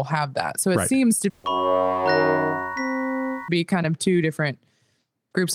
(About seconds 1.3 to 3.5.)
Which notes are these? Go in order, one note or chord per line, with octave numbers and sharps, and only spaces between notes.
F#2 B5 C#6
D#3 A#5 F#6 A#6
C4 B6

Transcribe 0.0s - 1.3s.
have that. So it Right. seems to